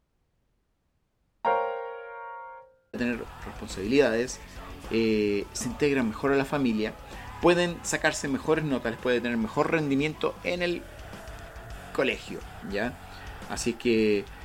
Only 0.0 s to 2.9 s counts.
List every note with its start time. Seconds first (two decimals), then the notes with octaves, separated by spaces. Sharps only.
1.45 A#4 C5 C#5 F5 G5 A#5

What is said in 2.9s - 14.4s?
a tener responsabilidades, eh, se integran mejor a la familia, pueden sacarse mejores notas, les puede tener mejor rendimiento en el colegio, ¿ya? Así que